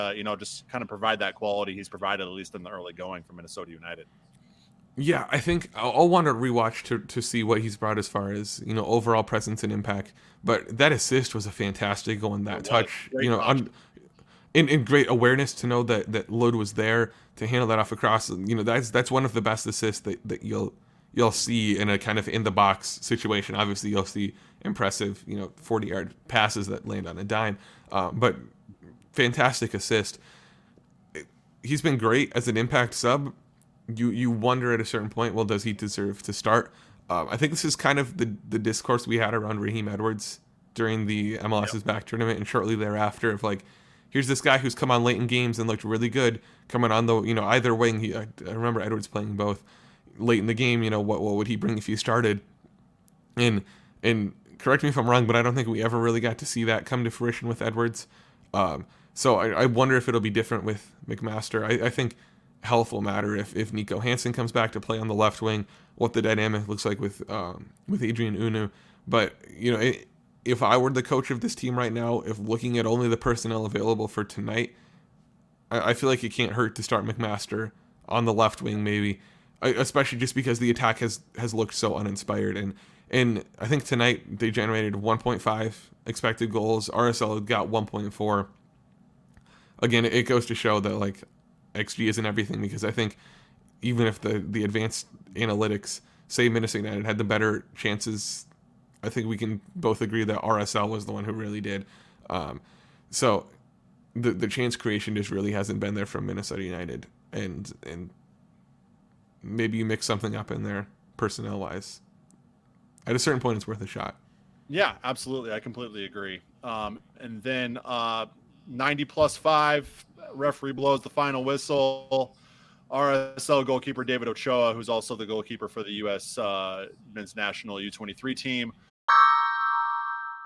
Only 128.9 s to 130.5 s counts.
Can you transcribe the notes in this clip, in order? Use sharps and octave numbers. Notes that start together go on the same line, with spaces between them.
A#5 C#6 D6 E6 G6